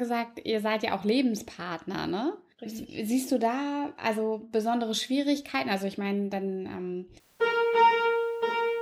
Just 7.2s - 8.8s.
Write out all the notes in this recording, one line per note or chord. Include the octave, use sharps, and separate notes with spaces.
A#4
A#4
A#4